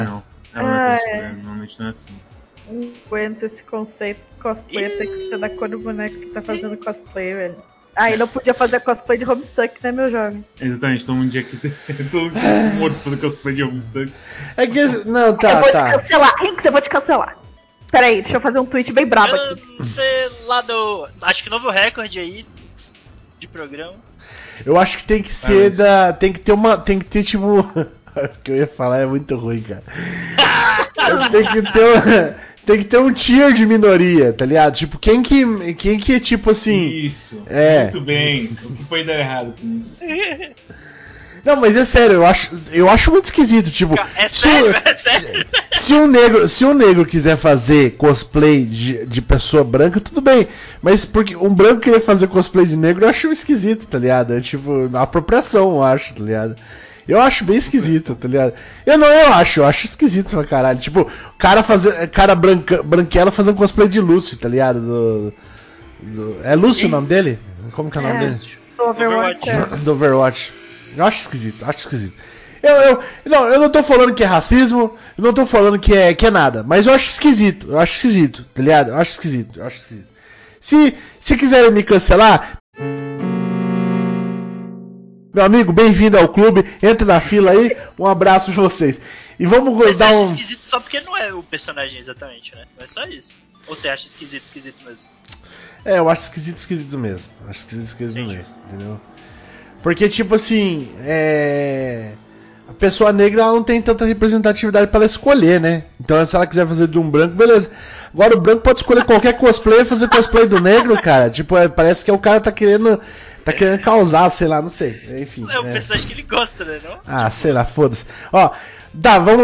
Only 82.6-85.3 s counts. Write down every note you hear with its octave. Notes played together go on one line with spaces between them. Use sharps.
C#3 A4
C3 F#3 A#3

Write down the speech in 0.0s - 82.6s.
assim, não. Ela não é Ah, é. Normalmente não é assim. Não aguento esse conceito. Cosplay tem que ser da cor do boneco que tá fazendo cosplay, velho. Ah, e não podia fazer cosplay de Homestuck, né, meu jovem? Exatamente, todo mundo aqui todo mundo morto fazendo cosplay de Homestuck. É que. Não, eu tá, vou te tá. cancelar. Hinks, eu vou te cancelar. Pera aí, deixa eu fazer um tweet bem brabo Eu aqui. não sei lá do. Acho que novo recorde aí de programa. Eu acho que tem que ser mas- da. Tem que ter uma. Tem que ter tipo. o que eu ia falar é muito ruim, cara. tem que ter uma- Tem que ter um tier de minoria, tá ligado? Tipo, quem que. Quem que é tipo assim. Isso. É. Muito bem. O que foi dar errado com isso? Não, mas é sério, eu acho, eu acho muito esquisito, tipo. É se sério, o- é sério. Se um negro, se um negro quiser fazer cosplay de, de pessoa branca, tudo bem. Mas porque um branco querer fazer cosplay de negro, eu acho esquisito, tá ligado? É tipo, apropriação, eu acho, tá ligado? Eu acho bem esquisito, tá ligado? Eu não, eu acho, eu acho esquisito pra caralho. Tipo, o cara fazer, cara branca, branquela fazendo cosplay de Lúcio, tá ligado? Do, do- é Lúcio o nome dele? Como que é o nome É. dele? Do Overwatch. Do Overwatch. Eu acho esquisito, acho esquisito. Eu, eu, não, eu não tô falando que é racismo, eu não tô falando que é, que é nada, mas eu acho esquisito, eu acho esquisito, tá ligado? Eu acho esquisito, eu acho esquisito. Se, se quiserem me cancelar,